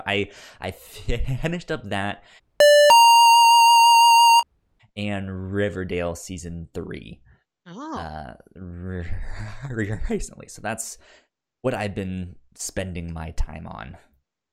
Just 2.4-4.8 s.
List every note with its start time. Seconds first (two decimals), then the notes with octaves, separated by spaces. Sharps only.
2.60 D5
2.90 A#5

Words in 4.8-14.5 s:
and Riverdale season three Oh. uh recently. So that's what I've been spending my time on.